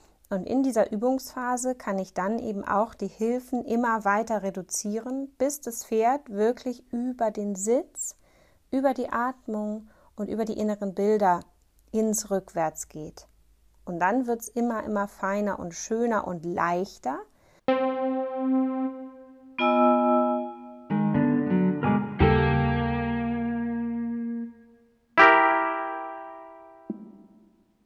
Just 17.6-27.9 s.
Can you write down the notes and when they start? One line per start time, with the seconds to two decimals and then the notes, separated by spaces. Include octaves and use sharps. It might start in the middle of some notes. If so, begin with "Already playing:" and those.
17.68 C4
19.59 B3 F4 D#5 G#5 E6
20.90 D#3 G#3 A#4
21.14 D3 B3 D4
21.46 F#3 B3
21.83 B2 G#3 A#4 G#5 D6
22.20 D#2 C#3 G3 A#3 G4 A4
25.18 E4 G4 A#4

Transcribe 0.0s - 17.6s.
Und in dieser Übungsphase kann ich dann eben auch die Hilfen immer weiter reduzieren, bis das Pferd wirklich über den Sitz, über die Atmung und über die inneren Bilder ins Rückwärts geht. Und dann wird es immer, immer feiner und schöner und leichter,